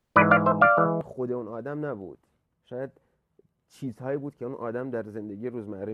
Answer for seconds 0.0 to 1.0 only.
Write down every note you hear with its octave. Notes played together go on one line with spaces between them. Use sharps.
G#2 E3 G#3 B4 D5
D5 F5
C5 E5
D5 F5
E3 G#3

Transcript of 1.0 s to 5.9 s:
خود اون آدم نبود. شاید چیزهایی بود که اون آدم در زندگی روزمره